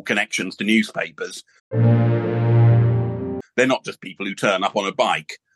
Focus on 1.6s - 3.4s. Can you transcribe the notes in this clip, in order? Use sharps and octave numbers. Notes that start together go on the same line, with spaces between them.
A#2 F3 A3 D4 A4 C5
A#2 F3 A3 D4 A4 C5
F2 C3 G3
C3 G3